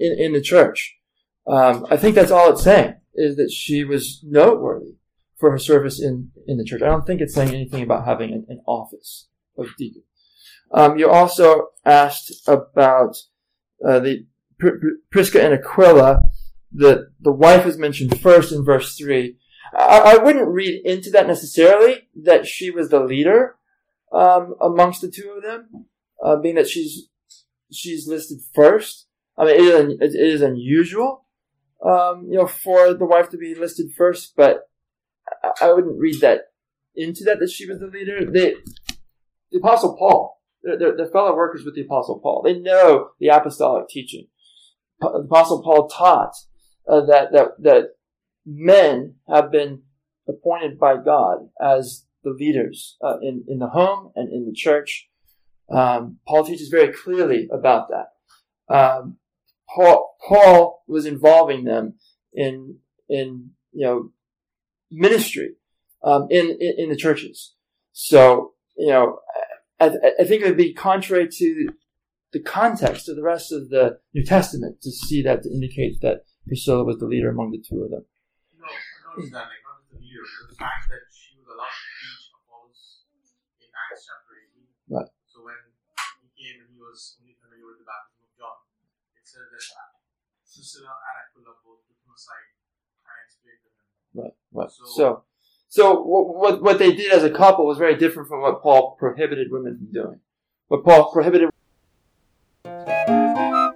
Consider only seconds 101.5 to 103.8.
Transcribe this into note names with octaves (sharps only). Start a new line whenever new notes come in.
F3
D#3 C#5 E5 G#5
A#3 D4 G#4
C4 E4 C5 G#5 A#5
F5 D#6 E6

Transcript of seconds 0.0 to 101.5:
in, in the church. Um, I think that's all it's saying is that she was noteworthy for her service in in the church. I don't think it's saying anything about having an, an office of deacon. Um, you also asked about uh, the Prisca and Aquila. The the wife is mentioned first in verse three. I, I wouldn't read into that necessarily that she was the leader um, amongst the two of them, uh, being that she's she's listed first. I mean, it is, it is unusual, um, you know, for the wife to be listed first, but I, I wouldn't read that into that that she was the leader. They, the Apostle Paul, they're, they're, fellow workers with the Apostle Paul. They know the apostolic teaching. The Apostle Paul taught uh, that that that men have been appointed by God as the leaders uh, in, in the home and in the church. Um, Paul teaches very clearly about that. Um, Paul, Paul was involving them in, in, you know, ministry, um, in, in, in, the churches. So, you know, I, I think it would be contrary to the context of the rest of the New Testament to see that to indicate that Priscilla was the leader among the two of them not that, like not just the leader, but the fact that she was allowed to teach Apollos in Acts chapter 18. Right. So when he came and he was only with the baptism of John, it that Priscilla and Aquila both took him aside and explained to him. Right, right. So, so, so what, what they did as a couple was very different from what Paul prohibited women from doing. What Paul prohibited